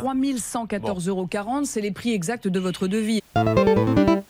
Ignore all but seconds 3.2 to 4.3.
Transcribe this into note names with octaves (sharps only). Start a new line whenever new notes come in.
A2 F5
E5
G3 C5
A4
A2 B4
C4
G3 D4
E4